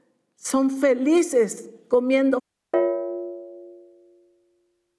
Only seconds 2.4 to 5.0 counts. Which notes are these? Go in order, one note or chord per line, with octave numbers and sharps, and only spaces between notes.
F4 A#4 C#5 E5 G5